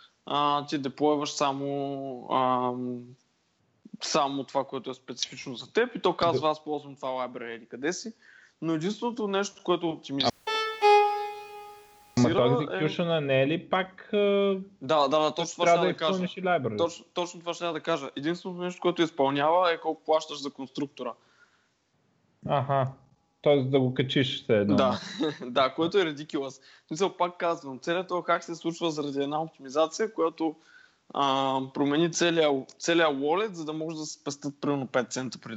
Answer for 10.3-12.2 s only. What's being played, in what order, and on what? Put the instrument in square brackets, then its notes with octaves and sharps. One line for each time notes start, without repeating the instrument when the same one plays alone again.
[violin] A4
G#4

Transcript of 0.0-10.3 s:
А, ти деплойваш само, а, само това, което е специфично за теб и то казва, аз ползвам това library или къде си. Но единственото нещо, което оптимизира...